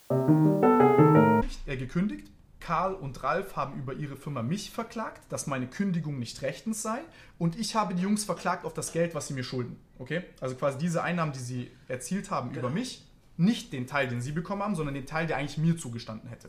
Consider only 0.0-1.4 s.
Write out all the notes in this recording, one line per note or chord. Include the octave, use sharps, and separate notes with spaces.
C3
D#3
G3
B3 A4
C3 G#4
D#3 A4
A2 A#4